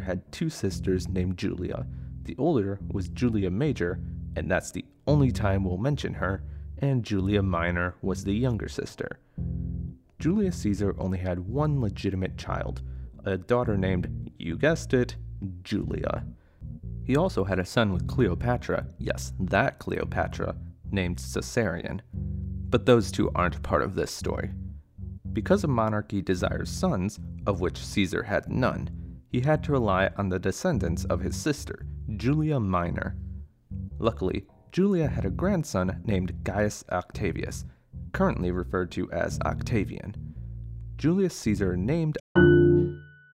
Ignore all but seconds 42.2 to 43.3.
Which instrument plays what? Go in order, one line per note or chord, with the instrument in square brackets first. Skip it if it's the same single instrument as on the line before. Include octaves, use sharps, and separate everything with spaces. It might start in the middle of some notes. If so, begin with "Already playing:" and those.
[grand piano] F2 D3 F3 F#6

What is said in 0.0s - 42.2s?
had two sisters named Julia. The older was Julia Major, and that's the only time we'll mention her, and Julia Minor was the younger sister. Julius Caesar only had one legitimate child, a daughter named, you guessed it, Julia. He also had a son with Cleopatra, yes, that Cleopatra, named Caesarion. But those two aren't part of this story. Because a monarchy desires sons, of which Caesar had none, he had to rely on the descendants of his sister, Julia Minor. Luckily, Julia had a grandson named Gaius Octavius, currently referred to as Octavian. Julius Caesar named